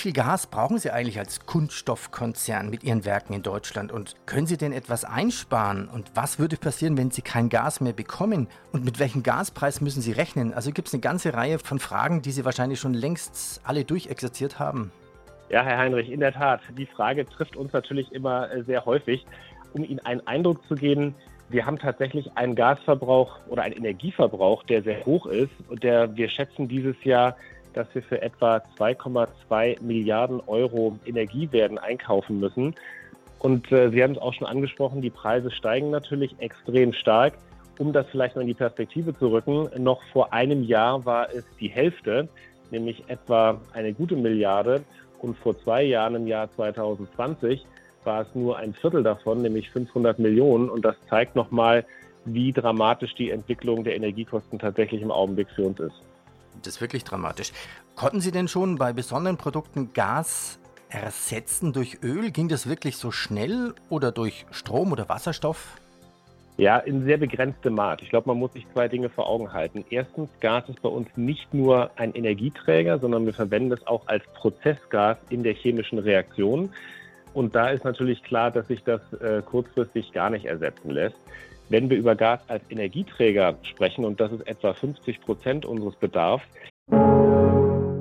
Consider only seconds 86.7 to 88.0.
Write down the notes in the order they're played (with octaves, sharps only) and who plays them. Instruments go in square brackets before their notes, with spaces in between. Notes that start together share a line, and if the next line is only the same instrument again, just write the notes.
[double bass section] F#2 C#3 [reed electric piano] A3 C#4 G#4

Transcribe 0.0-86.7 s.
viel Gas brauchen Sie eigentlich als Kunststoffkonzern mit Ihren Werken in Deutschland? Und können Sie denn etwas einsparen? Und was würde passieren, wenn Sie kein Gas mehr bekommen? Und mit welchem Gaspreis müssen Sie rechnen? Also gibt es eine ganze Reihe von Fragen, die Sie wahrscheinlich schon längst alle durchexerziert haben. Ja, Herr Heinrich, in der Tat. Die Frage trifft uns natürlich immer äh, sehr häufig. Um Ihnen einen Eindruck zu geben, wir haben tatsächlich einen Gasverbrauch oder einen Energieverbrauch, der sehr hoch ist und der wir schätzen dieses Jahr, dass wir für etwa 2,2 Milliarden Euro Energie werden einkaufen müssen. Und äh, Sie haben es auch schon angesprochen, die Preise steigen natürlich extrem stark. Um das vielleicht mal in die Perspektive zu rücken, noch vor einem Jahr war es die Hälfte, nämlich etwa eine gute Milliarde. Und vor zwei Jahren im Jahr 2020 war es nur ein Viertel davon, nämlich 500 Millionen. Und das zeigt nochmal, wie dramatisch die Entwicklung der Energiekosten tatsächlich im Augenblick für uns ist. Das ist wirklich dramatisch. Konnten Sie denn schon bei besonderen Produkten Gas ersetzen durch Öl? Ging das wirklich so schnell oder durch Strom oder Wasserstoff? Ja, in sehr begrenztem Maß. Ich glaube, man muss sich zwei Dinge vor Augen halten. Erstens, Gas ist bei uns nicht nur ein Energieträger, sondern wir verwenden es auch als Prozessgas in der chemischen Reaktion. Und da ist natürlich klar, dass sich das äh, kurzfristig gar nicht ersetzen lässt. Wenn wir über Gas als Energieträger sprechen, und das ist etwa 50 Prozent unseres Bedarfs,